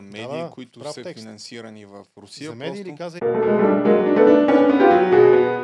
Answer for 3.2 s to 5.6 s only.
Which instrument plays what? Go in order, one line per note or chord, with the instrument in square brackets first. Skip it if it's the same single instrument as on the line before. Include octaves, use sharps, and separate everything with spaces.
[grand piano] B2 [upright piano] A#3
[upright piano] A3
[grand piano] B2 [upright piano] G#3
[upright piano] G3 A3
[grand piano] D4
[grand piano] F#3 [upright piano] G#3 A#3
[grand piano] D4
[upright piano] A3 B3
[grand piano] D4
[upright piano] B3 C#4 [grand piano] D4
[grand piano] B3
[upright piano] F4 G4
[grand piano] F#3
[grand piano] B2 [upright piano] F#4 G#4
[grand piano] B3